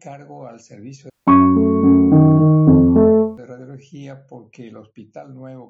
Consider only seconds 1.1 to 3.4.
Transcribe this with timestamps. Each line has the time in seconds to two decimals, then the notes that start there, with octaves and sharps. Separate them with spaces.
1.27 F#2 C#6
1.56 A3
1.83 F#2
2.11 D#3
2.39 D#3
2.67 F2
2.96 A3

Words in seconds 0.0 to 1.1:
cargo al servicio